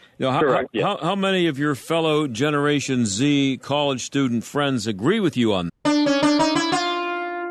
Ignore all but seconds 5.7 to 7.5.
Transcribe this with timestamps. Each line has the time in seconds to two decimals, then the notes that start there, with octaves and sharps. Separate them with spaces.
5.85 D4
6.06 C#4
6.23 D4
6.39 D#4
6.55 E4
6.72 F4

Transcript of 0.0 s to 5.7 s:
You know, how, Correct, yes. how, how many of your fellow Generation Z college student friends agree with you on